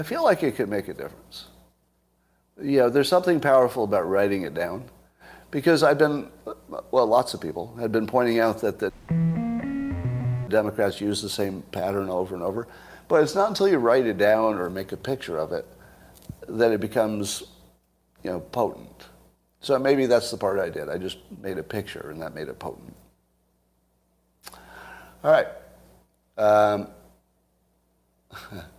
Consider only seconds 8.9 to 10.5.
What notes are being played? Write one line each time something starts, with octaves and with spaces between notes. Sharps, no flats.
E3
A#3
C#4
F2
B2
B2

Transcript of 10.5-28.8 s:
Democrats use the same pattern over and over. But it's not until you write it down or make a picture of it that it becomes, you know, potent. So maybe that's the part I did. I just made a picture and that made it potent. All right. Um,